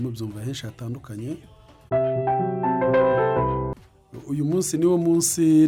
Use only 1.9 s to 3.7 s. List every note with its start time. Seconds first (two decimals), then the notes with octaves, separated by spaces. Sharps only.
1.91 C3 E5
2.16 C3
2.27 G5
2.39 F#3
2.63 C4 A5
2.81 C5
2.88 C3
2.94 C5
2.99 B4
3.12 C3
3.17 A4
3.36 C2 B4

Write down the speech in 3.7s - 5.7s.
uyu munsi niwo munsi